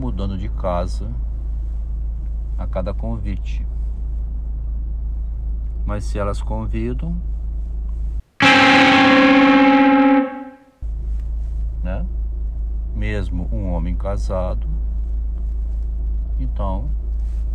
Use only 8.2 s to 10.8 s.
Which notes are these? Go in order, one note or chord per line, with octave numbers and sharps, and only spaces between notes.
C4 C#4